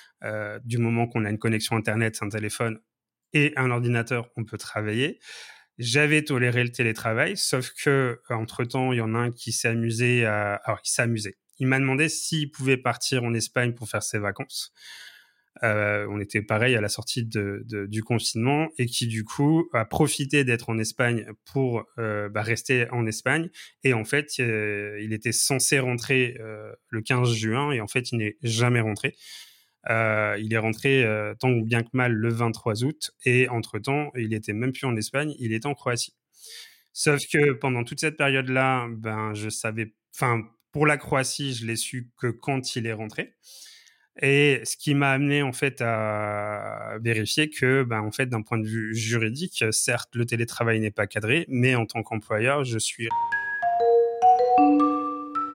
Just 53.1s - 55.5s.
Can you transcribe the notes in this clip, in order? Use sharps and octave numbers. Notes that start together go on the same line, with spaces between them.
A#5
G#6
F5
A#4
F#5
B4
D4
D6
E6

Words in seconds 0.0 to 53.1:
euh, du moment qu'on a une connexion internet, un téléphone et un ordinateur, on peut travailler. J'avais toléré le télétravail, sauf que entre temps, il y en a un qui s'est amusé à, alors il s'est amusé il m'a demandé s'il pouvait partir en Espagne pour faire ses vacances. Euh, on était pareil à la sortie du confinement et qui du coup a profité d'être en Espagne pour euh, bah, rester en Espagne et en fait euh, il était censé rentrer le 15 juin et en fait il n'est jamais rentré. il est rentré tant bien que mal le 23 août et entre temps il était même plus en Espagne, il était en Croatie. Sauf que pendant toute cette période là, ben je savais, enfin pour la Croatie, je l'ai su que quand il est rentré. Et ce qui m'a amené en fait à vérifier que, ben, en fait, d'un point de vue juridique, certes, le télétravail n'est pas cadré, mais en tant qu'employeur, je suis